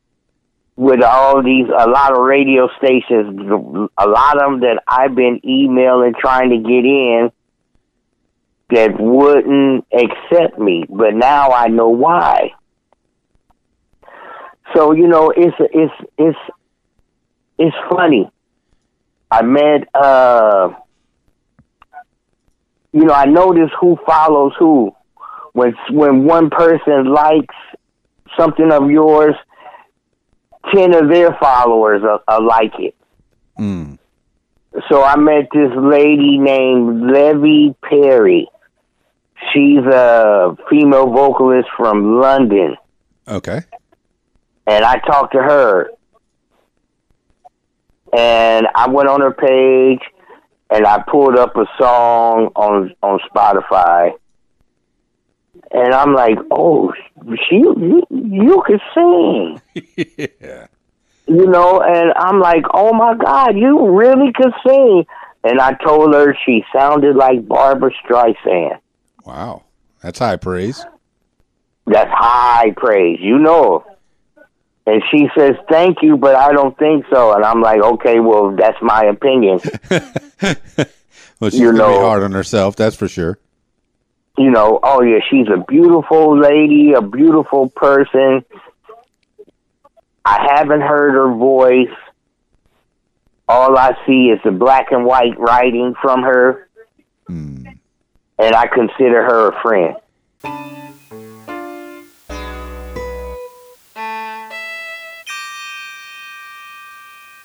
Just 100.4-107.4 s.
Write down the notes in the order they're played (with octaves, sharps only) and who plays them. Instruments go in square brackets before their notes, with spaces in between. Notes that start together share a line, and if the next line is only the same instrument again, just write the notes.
[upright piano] C#3 D4 A5 B5 D#7
A2
D4 F4
[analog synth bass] B1 [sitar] B2 G#3 D4
[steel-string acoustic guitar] B4
[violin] A3
E5
[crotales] D6 G6 A#6 D7 D#7 G7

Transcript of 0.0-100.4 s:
With all these, a lot of radio stations, a lot of them that I've been emailing trying to get in, that wouldn't accept me, but now I know why. So you know, it's it's it's it's funny. I met, uh, you know, I notice who follows who. When when one person likes something of yours, ten of their followers are, are like it. Mm. So I met this lady named Levy Perry. She's a female vocalist from London, Okay. And I talked to her. And I went on her page, and I pulled up a song on on Spotify, and I'm like, "Oh, she you, you can sing." yeah. you know, and I'm like, oh my God, you really can sing. And I told her she sounded like Barbra Streisand. Wow. That's high praise. That's high praise, you know. And she says, thank you, but I don't think so. And I'm like, okay, well, that's my opinion. Well, she's You know- hard on herself, that's for sure. you know, oh yeah, she's a beautiful lady, a beautiful person. I haven't heard her voice. All I see is the black and white writing from her, Hmm. and I consider her a friend.